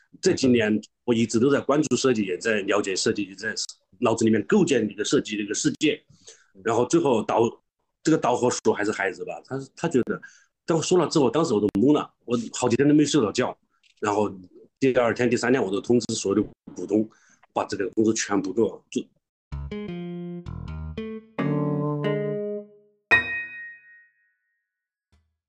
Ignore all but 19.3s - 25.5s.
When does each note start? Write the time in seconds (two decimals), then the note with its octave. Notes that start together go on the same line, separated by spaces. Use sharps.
19.52 C#2
19.72 G#3
19.88 F3
20.46 E1
20.68 D#2
20.98 A3
21.39 F#2 D3 A#3 C#4
22.04 G#3
23.11 A#6 D#7